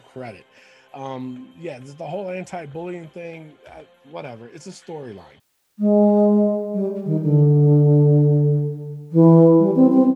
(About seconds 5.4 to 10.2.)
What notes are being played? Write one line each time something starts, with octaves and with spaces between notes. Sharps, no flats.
G#3
G3
D#3
D3
E3
G3
C4
C4